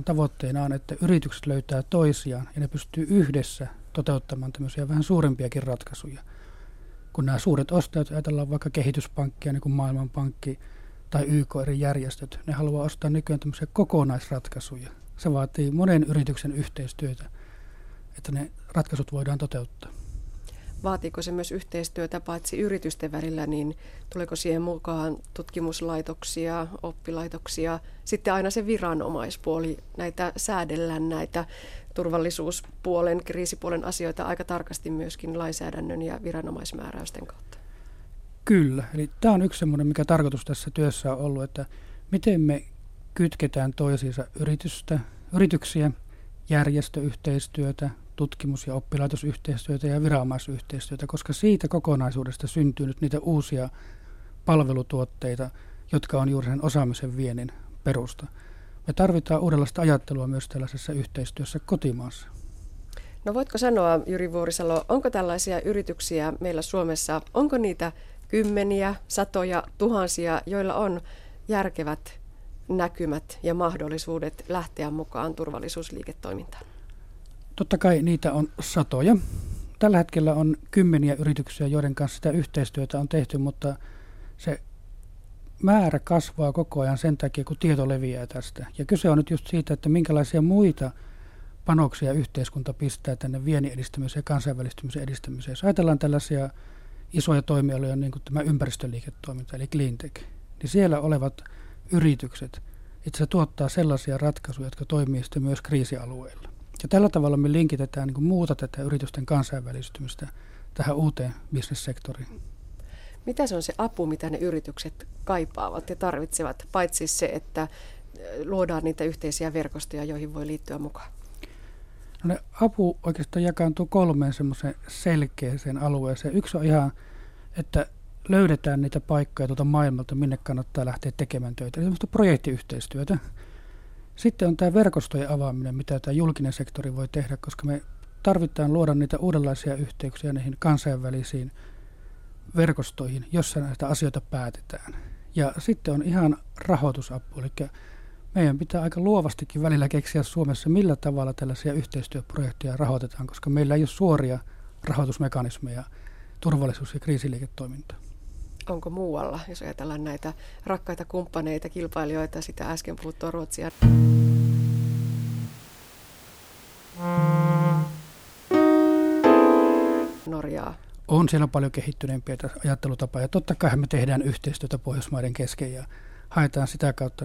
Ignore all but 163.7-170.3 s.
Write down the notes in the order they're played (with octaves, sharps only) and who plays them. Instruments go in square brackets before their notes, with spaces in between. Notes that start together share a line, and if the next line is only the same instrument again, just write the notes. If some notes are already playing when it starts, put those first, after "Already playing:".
[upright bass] A#2 D#3
[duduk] F3
[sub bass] D#3
[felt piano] D#4 F#4
B3 C4 D4 E4 G#4 A4